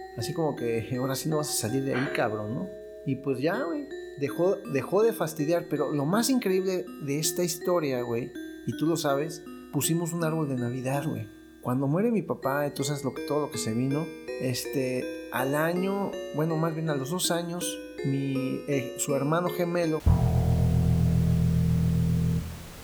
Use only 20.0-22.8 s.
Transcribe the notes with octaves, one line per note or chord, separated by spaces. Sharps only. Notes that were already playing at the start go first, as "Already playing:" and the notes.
E1 E2 A#2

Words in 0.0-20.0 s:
Así como que ahora sí no vas a salir de ahí, cabrón, ¿no? Y pues ya, güey. Dejó, dejó de fastidiar, pero lo más increíble de esta historia, güey, y tú lo sabes, pusimos un árbol de Navidad, güey. Cuando muere mi papá, entonces lo que, todo lo que se vino, este, al año, bueno, más bien a los dos años, mi, eh, su hermano gemelo